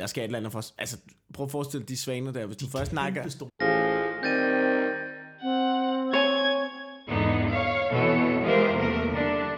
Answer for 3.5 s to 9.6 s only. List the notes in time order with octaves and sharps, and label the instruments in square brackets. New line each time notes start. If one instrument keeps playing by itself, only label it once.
[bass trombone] A1 [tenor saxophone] F3 [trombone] G#4 [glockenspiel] A#6
[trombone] D#3 [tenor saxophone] G3 [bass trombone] C4 [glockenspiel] G6 A6 D#7
[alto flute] C4 [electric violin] F#5
[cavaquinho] C#5 G#5 [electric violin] G#6
[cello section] E2 G#2 D3 B3 D#4
C#5 F5
F2 B2 E3 A4 C#5
E3 G#3 F4 G4 A#4 C5
E2 C3 F3 A3 A#3 A#4
D3 G3 D4